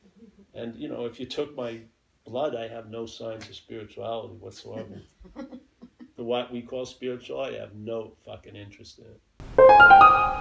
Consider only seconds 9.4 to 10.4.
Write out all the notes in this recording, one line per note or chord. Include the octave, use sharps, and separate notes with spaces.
C5
G#5
F6
G5
D#6